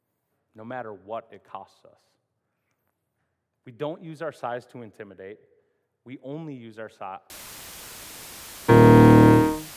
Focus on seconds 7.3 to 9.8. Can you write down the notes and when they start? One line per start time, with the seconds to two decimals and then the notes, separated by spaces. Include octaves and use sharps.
8.69 D#1 A#2 D#3